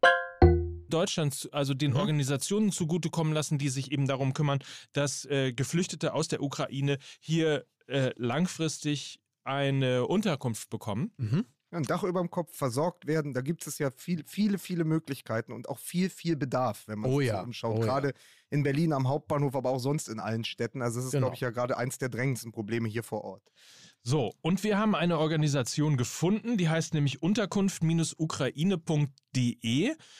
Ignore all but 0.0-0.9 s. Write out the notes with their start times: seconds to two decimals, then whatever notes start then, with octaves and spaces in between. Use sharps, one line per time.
0.03 C5 F5 C6 F6 G6 G#6
0.42 E2 F4 F#5